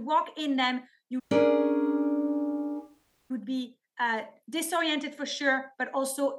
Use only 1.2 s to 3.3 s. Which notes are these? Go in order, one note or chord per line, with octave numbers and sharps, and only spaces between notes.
C#4 D4 G#4 A#4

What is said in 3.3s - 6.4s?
would be uh, disoriented for sure, but also